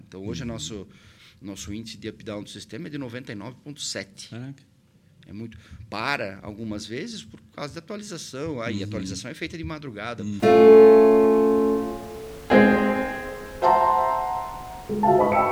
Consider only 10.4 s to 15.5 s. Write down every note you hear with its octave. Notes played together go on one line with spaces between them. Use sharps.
A3 C#4 F4
G#3 C4 G#4
C5 E5 F#5 A5 A#5 C6
G#3
F#4 E5 F5 A5
C5 D#5 B5 C#6
D#5 G5 B5 E6 C#7